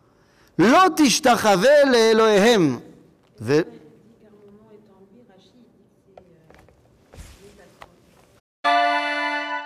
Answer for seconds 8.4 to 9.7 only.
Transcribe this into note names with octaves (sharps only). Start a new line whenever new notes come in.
D4 E5 F5 A5 B5 D6 F#6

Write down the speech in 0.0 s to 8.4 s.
Lo tishtachave le'elohehem. Ve- Il dit qu'à un moment étant lui, Rachid, il dit que c'est euh, métatron.